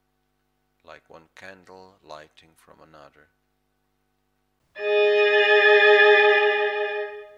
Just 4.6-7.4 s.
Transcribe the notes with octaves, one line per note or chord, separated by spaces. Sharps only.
G#4 D#5 A6